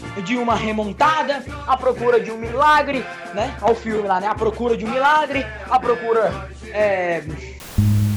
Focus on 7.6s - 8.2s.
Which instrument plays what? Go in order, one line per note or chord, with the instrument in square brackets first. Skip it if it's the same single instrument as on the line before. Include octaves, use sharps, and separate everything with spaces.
[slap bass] G#2